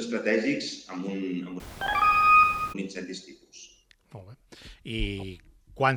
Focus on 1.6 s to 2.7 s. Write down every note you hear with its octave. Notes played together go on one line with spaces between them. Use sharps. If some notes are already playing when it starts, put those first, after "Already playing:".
G5
G#5
D6
D#6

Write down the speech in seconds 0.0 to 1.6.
estratègics amb un, amb